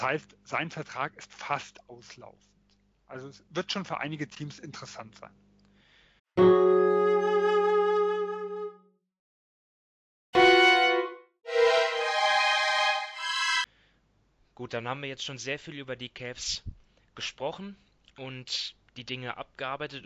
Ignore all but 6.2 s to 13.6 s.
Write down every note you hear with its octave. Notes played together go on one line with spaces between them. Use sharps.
F#3 F#4 G#4
F4 F#4 B4 F#5
A#4 B4 E5 G5 A#5 C6
D#5 G5 G#5 C6
B5 C6 E6 G6 G#6 B6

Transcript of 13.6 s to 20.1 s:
Gut, dann haben wir jetzt schon sehr viel über die Cavs gesprochen und die Dinge abgearbeitet